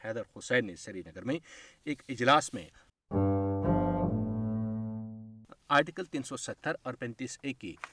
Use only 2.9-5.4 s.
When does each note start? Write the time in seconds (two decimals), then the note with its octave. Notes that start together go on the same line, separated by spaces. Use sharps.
3.11 G2
3.63 G1 F3
4.08 A2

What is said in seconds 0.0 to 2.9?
حیدر حسین نے سری نگر میں ایک اجلاس میں